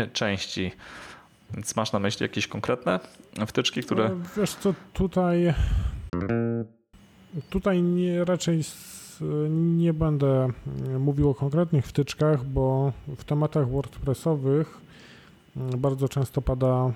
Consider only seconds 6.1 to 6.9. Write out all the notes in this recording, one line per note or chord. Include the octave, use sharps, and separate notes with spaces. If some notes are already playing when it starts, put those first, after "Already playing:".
F2
G2
A#2